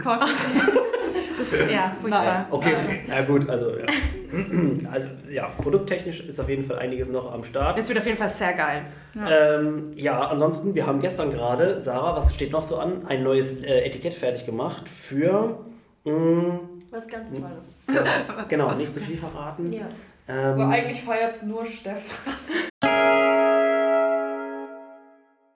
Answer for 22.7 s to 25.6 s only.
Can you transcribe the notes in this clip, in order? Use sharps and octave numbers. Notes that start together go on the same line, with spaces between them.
C#4 G#4 A#4 E5